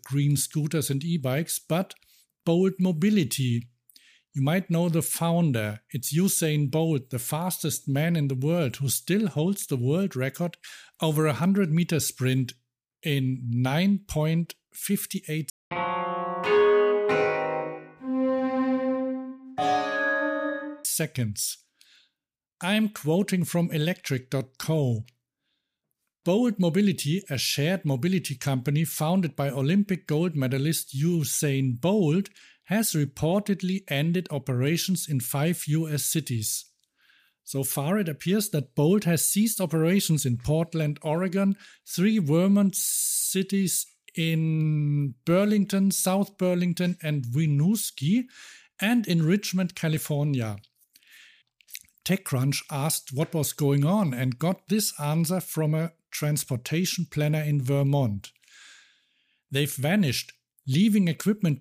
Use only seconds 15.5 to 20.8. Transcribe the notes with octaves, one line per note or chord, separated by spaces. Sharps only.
F3 F#3
G#3 B3 D#4 G#4 C#5
D#3 C4 F#4 B4 C#5
C4
G#3 C#4 D4 D5 D#5 F#5 D#6